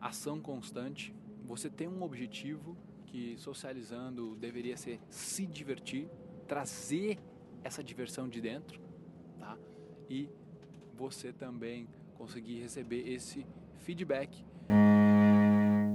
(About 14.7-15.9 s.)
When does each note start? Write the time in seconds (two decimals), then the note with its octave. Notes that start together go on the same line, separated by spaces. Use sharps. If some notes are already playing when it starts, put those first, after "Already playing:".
Already playing: G#2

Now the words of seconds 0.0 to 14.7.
Ação constante. Você tem um objetivo que socializando deveria ser se divertir, trazer essa diversão de dentro, tá? E você também conseguir receber esse feedback.